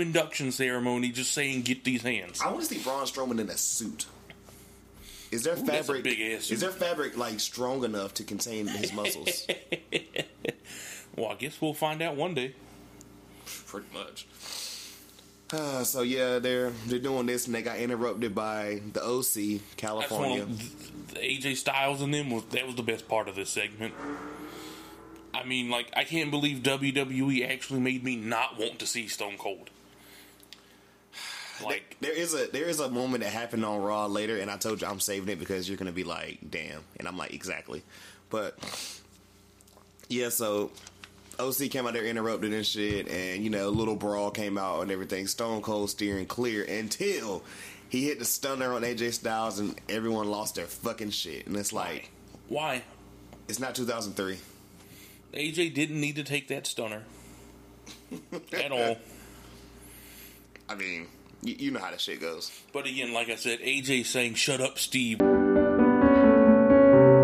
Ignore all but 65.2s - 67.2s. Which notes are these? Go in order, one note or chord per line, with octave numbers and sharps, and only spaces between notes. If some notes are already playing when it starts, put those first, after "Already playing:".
Already playing: G3 B3 D4
G3
D4
B3
C#4
A3
A3
C#4
C3